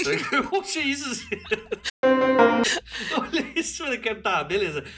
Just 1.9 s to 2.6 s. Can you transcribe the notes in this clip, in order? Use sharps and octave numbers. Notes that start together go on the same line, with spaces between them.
C4
C4
A#3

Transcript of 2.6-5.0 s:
Olha isso, que tá, beleza.